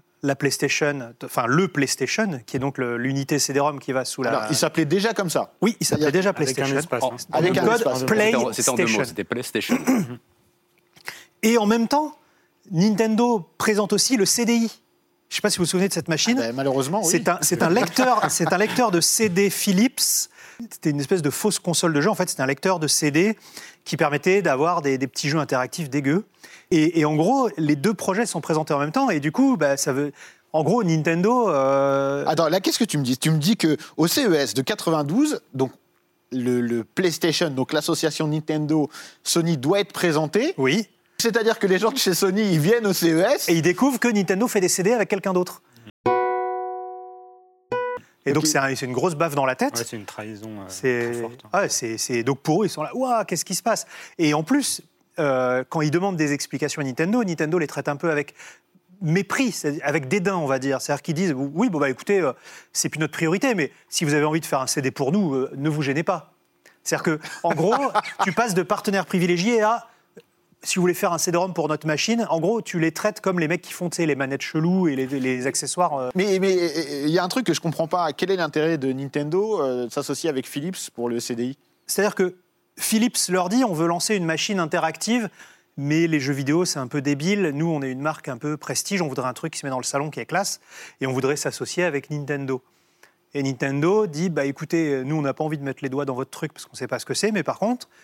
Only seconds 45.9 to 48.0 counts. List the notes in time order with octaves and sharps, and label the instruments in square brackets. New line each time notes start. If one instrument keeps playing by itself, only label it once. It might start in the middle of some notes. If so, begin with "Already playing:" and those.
[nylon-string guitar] F#4 [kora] B4
[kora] B4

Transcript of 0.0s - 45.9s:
la PlayStation, enfin le PlayStation, qui est donc l'unité CD-ROM qui va sous la. Alors, il s'appelait déjà comme ça. oui, il s'appelait déjà Avec un PlayStation. hein. Avec un code espace. Play- C'était en- deux mots, PlayStation. c'était PlayStation. Et en même temps, Nintendo présente aussi le CDI. Je ne sais pas si vous vous souvenez de cette machine. Ben, malheureusement, oui. C'est un, c'est un lecteur, c'est un lecteur de CD Philips. C'était une espèce de fausse console de jeu. En fait, c'était un lecteur de CD qui permettait d'avoir des, des petits jeux interactifs dégueux. Et, et en gros, les deux projets sont présentés en même temps. Et du coup, bah, ça veut. En gros, Nintendo. euh, Attends, là, qu'est-ce que tu me dis? Tu me dis que au CES de 92, donc le, le PlayStation, donc l'association Nintendo Sony doit être présenté. Oui. C'est-à-dire que les gens de chez Sony, ils viennent au CES. Et ils découvrent que Nintendo fait des CD avec quelqu'un d'autre.